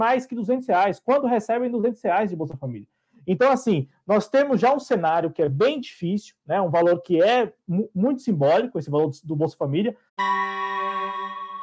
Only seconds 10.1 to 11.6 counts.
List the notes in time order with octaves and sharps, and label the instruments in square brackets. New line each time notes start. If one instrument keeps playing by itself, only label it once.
[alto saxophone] G3 [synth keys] B5 A#6 [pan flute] C#6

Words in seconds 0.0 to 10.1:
mais que 200 reais, quando recebem 200 reais de Bolsa Família. Então, assim, nós temos já um cenário que é bem difícil, né? Um valor que é muito simbólico, esse valor do Bolsa Família,